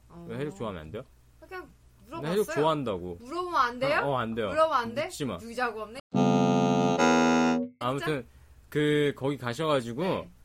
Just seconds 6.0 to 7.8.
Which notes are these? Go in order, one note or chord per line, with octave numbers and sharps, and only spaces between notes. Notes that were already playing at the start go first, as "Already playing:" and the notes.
F2 C#3 G3 B3
E2 B3 A#4 C#5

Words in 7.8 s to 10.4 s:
아무튼 그 거기 가셔가지고 네.